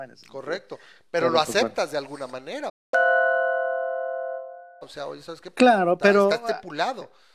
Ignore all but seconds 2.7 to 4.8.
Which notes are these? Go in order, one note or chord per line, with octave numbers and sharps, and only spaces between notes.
C5 E5 F5 F#6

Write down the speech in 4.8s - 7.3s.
O sea, oye, ¿sabes qué? Claro, Está- pero Está estipulado.